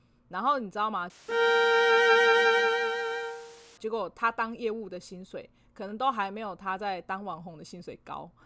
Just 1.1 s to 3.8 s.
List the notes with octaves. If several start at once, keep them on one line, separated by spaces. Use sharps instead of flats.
A#4 G5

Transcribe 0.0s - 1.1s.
然后你知道吗？